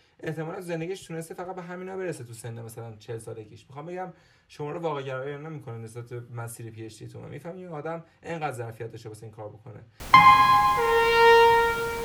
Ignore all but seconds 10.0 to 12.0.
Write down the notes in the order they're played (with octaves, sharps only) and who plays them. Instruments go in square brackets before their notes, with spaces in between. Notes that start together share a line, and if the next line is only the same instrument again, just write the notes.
[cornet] G#5 [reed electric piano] C6
[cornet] A#4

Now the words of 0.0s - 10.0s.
احتمالا زندگیش تونسته فقط به همینا برسه تو سن مثلا 40 سالگیش. می‌خوام بگم شما رو واقع گرایی نمی‌کنه نسبت مسیر پی اچ دی تو. میفهم این آدم اینقدر ظرفیت داشته واسه این کار بکنه.